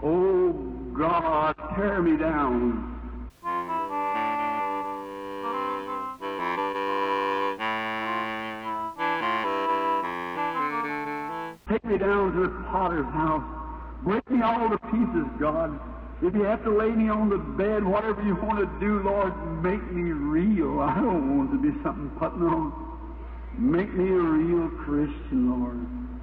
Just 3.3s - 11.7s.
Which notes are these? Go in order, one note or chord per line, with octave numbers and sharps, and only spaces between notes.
F2 F4
E4
G2
D4
A2
A2
G2
G2
A#3
C4
C4
G2 E4
F2 E4
G2 D4
G2
F4
E4
F4
A2 E4
E4
E4
F4
E4
E3 D4
A2 F4
G2 E4
G2
F2
E3 D4
C4
D3
A#3
D3
A3
D3
E3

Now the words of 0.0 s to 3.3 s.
Oh God, tear me down.